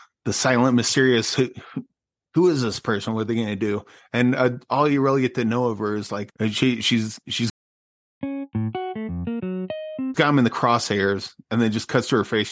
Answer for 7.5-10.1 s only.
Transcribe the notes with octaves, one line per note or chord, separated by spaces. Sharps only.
C#4
A2
F#4
A3
F2
A#3
F#3
D#5
C4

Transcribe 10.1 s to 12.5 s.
got him in the crosshairs, and then just cuts to her face.